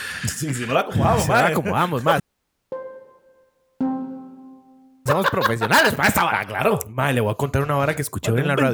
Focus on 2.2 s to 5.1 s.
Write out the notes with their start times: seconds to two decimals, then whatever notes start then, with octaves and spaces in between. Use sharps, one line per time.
2.72 C5
3.81 C4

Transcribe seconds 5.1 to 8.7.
Somos profesionales para esta vara. Claro. Ma, le voy a contar una vara que escuché hoy en la radio.